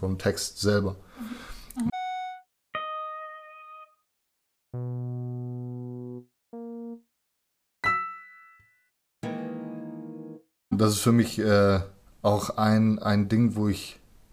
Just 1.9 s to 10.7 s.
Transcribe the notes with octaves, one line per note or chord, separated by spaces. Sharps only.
F#5
D#5
B2
A#3
E6 B6
D#3 E3 G#3 A#3